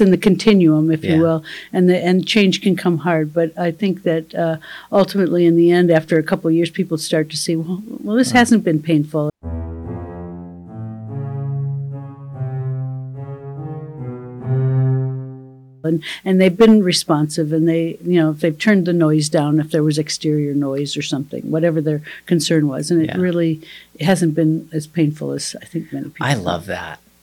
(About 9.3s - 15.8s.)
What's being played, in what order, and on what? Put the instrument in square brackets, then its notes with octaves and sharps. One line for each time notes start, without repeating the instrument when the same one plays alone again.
[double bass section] E2
F2
A2
C#3
C#3
C3
C#3
D#3
B2
C3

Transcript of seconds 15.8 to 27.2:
and and they've been responsive, and they, you know, if they've turned the noise down, if there was exterior noise or something, whatever their concern was, and it Yeah. really hasn't been as painful as I think many people. I love that.